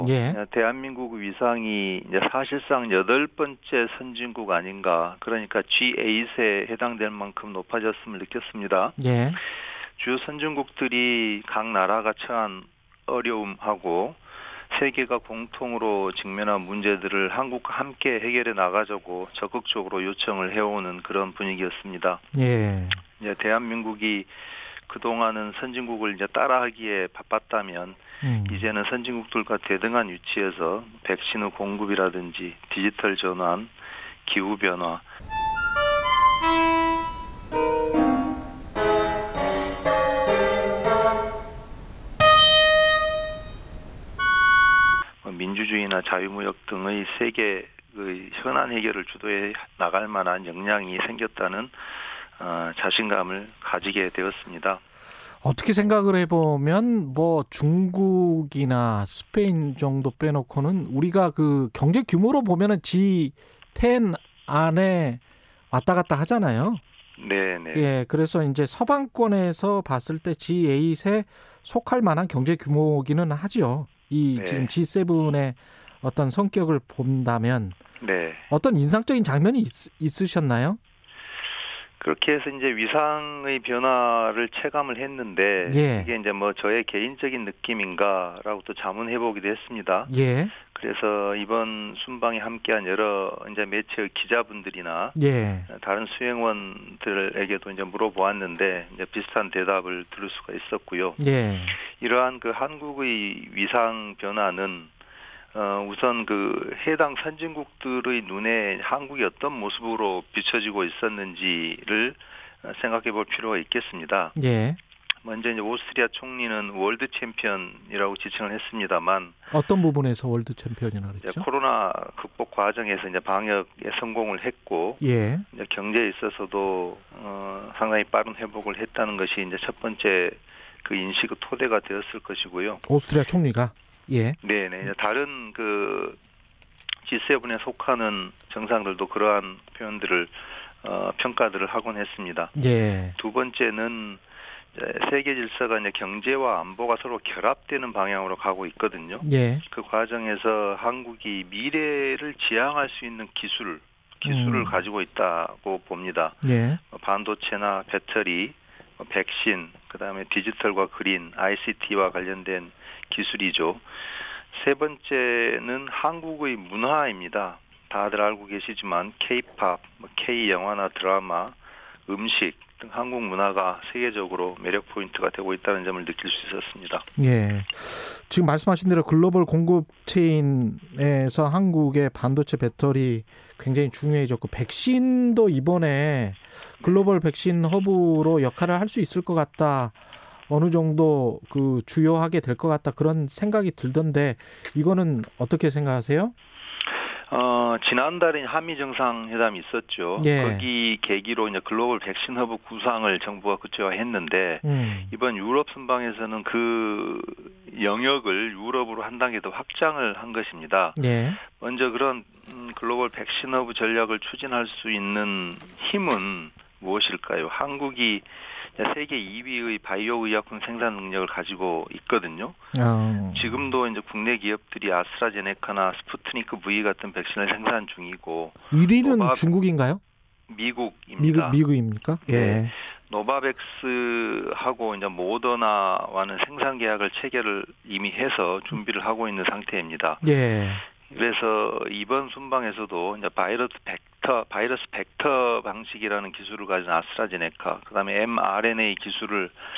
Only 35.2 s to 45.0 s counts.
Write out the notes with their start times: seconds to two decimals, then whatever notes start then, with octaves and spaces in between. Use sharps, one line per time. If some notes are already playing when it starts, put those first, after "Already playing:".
35.28 A5
35.56 F6
35.76 D5
36.05 C6
36.42 E4
37.52 D#4 A#4 B4
37.94 A3 C4 C#4 D#4 F5
38.75 C3 G#3 E4
39.35 F#2 C#4
39.85 C#4 C5 D#5
40.27 G3 G4 A4
40.84 G#3 A3
42.21 D#5
44.19 C#6 F#6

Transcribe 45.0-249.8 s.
뭐 민주주의나 자유무역 등의 세계의 현안 해결을 주도해 나갈 만한 역량이 생겼다는 어, 자신감을 가지게 되었습니다. 어떻게 생각을 해보면 뭐 중국이나 스페인 정도 빼놓고는 우리가 그 경제 규모로 보면은 G10 안에 왔다 갔다 하잖아요. 네, 네. 예, 그래서 이제 서방권에서 봤을 때 G8에 속할 만한 경제 규모기는 하죠. 이 네. 지금 G7의 어떤 성격을 본다면 네. 어떤 인상적인 장면이 있, 있으셨나요? 그렇게 해서 이제 위상의 변화를 체감을 했는데 예. 이게 이제 뭐 저의 개인적인 느낌인가라고 또 자문해 보기도 했습니다. 예, 그래서 이번 순방에 함께한 여러 이제 매체의 기자분들이나 예, 다른 수행원들에게도 이제 물어보았는데 이제 비슷한 대답을 들을 수가 있었고요. 예, 이러한 그 한국의 위상 변화는 어 우선 그 해당 선진국들의 눈에 한국이 어떤 모습으로 비춰지고 있었는지를 생각해 볼 필요가 있겠습니다. 예. 먼저 이제 오스트리아 총리는 world champion이라고 지칭을 했습니다만 어떤 부분에서 world champion이라 이제 그랬죠? 코로나 극복 과정에서 이제 방역에 성공을 했고 예, 이제 경제에 있어서도 어 상당히 빠른 회복을 했다는 것이 이제 첫 번째 그 인식의 토대가 되었을 것이고요. 오스트리아 총리가 예, 네네. 이제 다른 그 G7에 속하는 정상들도 그러한 표현들을 어 평가들을 하곤 했습니다. 예, 두 번째는 세계 질서가 이제 경제와 안보가 서로 결합되는 방향으로 가고 있거든요. 예, 그 과정에서 한국이 미래를 지향할 수 있는 기술, 기술을 음. 가지고 있다고 봅니다. 예, 뭐 반도체나 배터리, 뭐 백신, 그다음에 디지털과 그린, ICT와 관련된 기술이죠. 세 번째는 한국의 문화입니다. 다들 알고 계시지만 K-팝, 뭐 K 영화나 드라마, 음식 등 한국 문화가 세계적으로 매력 포인트가 되고 있다는 점을 느낄 수 있었습니다. 예. 지금 말씀하신 대로 글로벌 공급 체인에서 한국의 반도체 배터리 굉장히 중요해졌고 백신도 이번에 글로벌 백신 허브로 역할을 할 수 있을 것 같다. 어느 정도 그 주요하게 될 것 같다 그런 생각이 들던데 이거는 어떻게 생각하세요? 어, 지난달에 한미 정상회담이 있었죠. 예. 거기 계기로 이제 글로벌 백신 허브 구상을 정부가 구체화했는데 음. 이번 유럽 순방에서는 그 영역을 유럽으로 한 단계 더 확장을 한 것입니다. 예. 먼저 그런 음, 글로벌 백신 허브 전략을 추진할 수 있는 힘은 무엇일까요? 한국이 세계 2위의 바이오 의약품 생산 능력을 가지고 있거든요. 어. 지금도 이제 국내 기업들이 아스트라제네카나 스푸트니크 V 같은 백신을 생산 중이고 1위는 노바- 중국인가요? 미국입니다. 미국 미국 입니까? 예. 네. 노바백스하고 이제 모더나와는 생산 계약을 체결을 이미 해서 준비를 하고 있는 상태입니다. 예. 그래서 이번 순방에서도 이제 바이러스 벡터, 바이러스 벡터 방식이라는 기술을 가진 아스트라제네카, 그다음에 mRNA 기술을